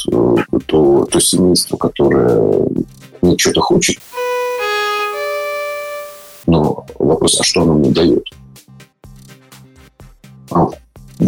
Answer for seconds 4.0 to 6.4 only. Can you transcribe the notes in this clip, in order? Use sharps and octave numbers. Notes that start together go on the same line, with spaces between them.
B4
G#4
D5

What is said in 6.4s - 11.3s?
но вопрос, а что оно мне дает? А,